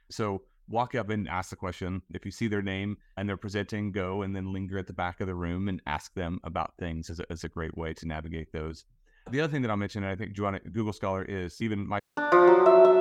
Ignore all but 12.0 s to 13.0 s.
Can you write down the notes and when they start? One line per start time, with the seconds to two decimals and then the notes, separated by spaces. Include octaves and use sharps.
12.17 D4
12.32 F3
12.47 F#3
12.66 E5
12.85 E5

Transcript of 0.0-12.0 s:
So walk up and ask the question. If you see their name and they're presenting, go and then linger at the back of the room and ask them about things is a, as a great way to navigate those. The other thing that I'll mention, and I think Joanna, Google Scholar is even my